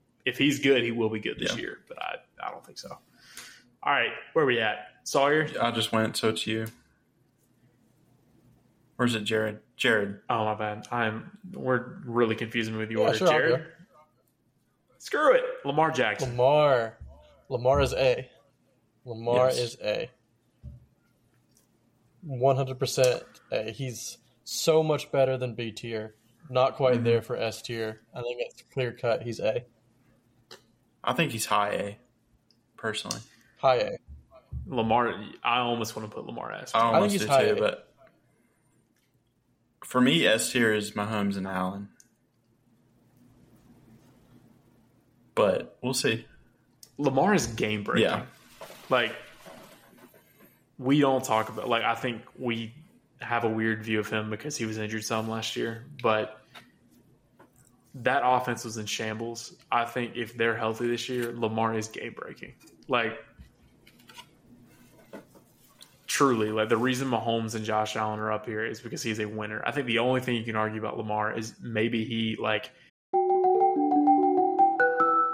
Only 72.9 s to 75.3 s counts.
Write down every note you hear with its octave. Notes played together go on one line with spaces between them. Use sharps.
F#4 G5
G5
F#4
F#5
A4
G5
D4
D4 F#5
G5
F#4
G5
E4 F#5
E4 G5
B4 F#6
E4 E6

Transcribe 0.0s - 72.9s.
if he's good, he will be good this Yeah. year. But I I don't think so. All right, where are we at? Sawyer. I just went, so it's you. Where's it, Jared? Jared. Oh my bad. I'm. We're really confusing with the Yeah, order. sure, I'll Jared. Screw it. Lamar Jackson. Lamar. Lamar is A. Lamar Yes. is A. 100% A. He's so much better than B tier. Not quite Mm-hmm. there for S tier. I think it's clear cut. He's A. I think he's high A, personally. High A. Lamar, I almost want to put Lamar S. I think almost he's do high too, A. but for me, S tier is Mahomes and Allen. But we'll see. Lamar is game breaking. Yeah. Like we don't talk about like I think we have a weird view of him because he was injured some last year, but that offense was in shambles. I think if they're healthy this year, Lamar is game breaking. Like truly, like the reason Mahomes and Josh Allen are up here is because he's a winner. I think the only thing you can argue about Lamar is maybe he like